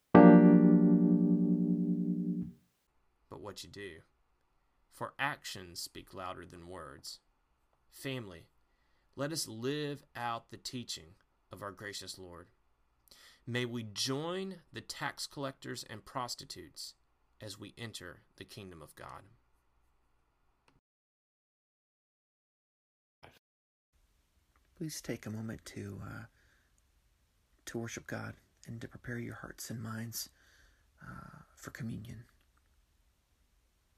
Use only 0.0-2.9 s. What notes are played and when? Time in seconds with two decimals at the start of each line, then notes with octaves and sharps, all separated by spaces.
0.14 F3 F#3 A#3 D4 G4